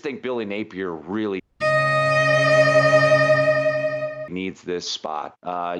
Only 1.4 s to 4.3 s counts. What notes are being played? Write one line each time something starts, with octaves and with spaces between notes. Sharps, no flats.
C#3 D#5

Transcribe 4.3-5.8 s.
needs this spot. Uh,